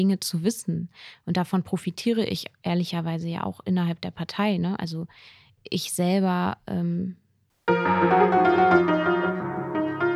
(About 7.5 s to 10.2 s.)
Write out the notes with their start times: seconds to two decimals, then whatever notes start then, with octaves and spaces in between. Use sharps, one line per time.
7.68 F3 A#4
7.85 F#2
8.02 F3
8.11 F#4
8.19 F#3 G#4
8.32 F#4
8.37 G#2
8.45 F4
8.54 F#3 F#4
8.71 F2 F4
8.88 F2 D#4
9.05 F#3 F4
9.23 F#3
9.40 C#2
9.57 C#2
9.74 G#2 D#4
10.00 F4